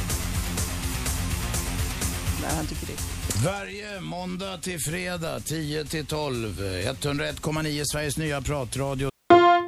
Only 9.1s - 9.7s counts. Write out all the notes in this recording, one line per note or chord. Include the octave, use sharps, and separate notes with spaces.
F4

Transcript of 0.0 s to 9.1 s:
han tycker det. Varje måndag till fredag 10 till 12. 101,9 Sveriges nya pratradio.